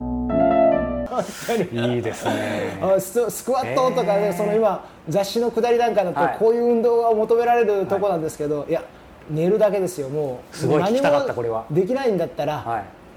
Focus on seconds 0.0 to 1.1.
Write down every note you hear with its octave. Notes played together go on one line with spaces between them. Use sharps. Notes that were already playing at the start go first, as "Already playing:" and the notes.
Already playing: B1
A#2 F3 A3 C#4 E5
F5
E5
D#5
B1 D5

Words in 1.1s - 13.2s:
いいですね。あススクワットとかね、えー。その今雑誌の下り段階だはい。とこういう運動が求められるとこなんですけど、い、や寝るだけですよ。もうすごい聞きたかったこれは。できないんだったら、はい。